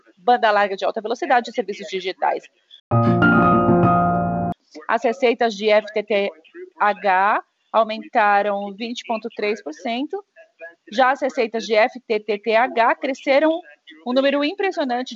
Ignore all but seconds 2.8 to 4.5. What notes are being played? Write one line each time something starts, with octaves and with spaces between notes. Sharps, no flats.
A#2 D#6
F3
A#1 F6
D#6
F3
D#6
F3
F3
F3 D#6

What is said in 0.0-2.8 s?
banda larga de alta velocidade e serviços digitais.